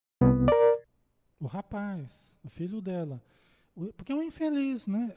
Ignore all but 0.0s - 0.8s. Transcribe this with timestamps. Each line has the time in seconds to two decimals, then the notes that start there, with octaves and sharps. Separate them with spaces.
0.21 C2 B3
0.48 A#4 D5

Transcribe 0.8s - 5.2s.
O rapaz, o filho dela. Porque é um infeliz, né?